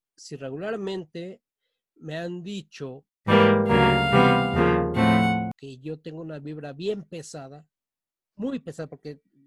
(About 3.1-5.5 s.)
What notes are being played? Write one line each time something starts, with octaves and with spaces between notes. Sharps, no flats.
G#2 E3 G3 A#3
D2 C#3 F#3 A#3 F5
C3 E3 G3 B3
D#2 C#3 F3 A#3
A2 F3 A3 C4 F#5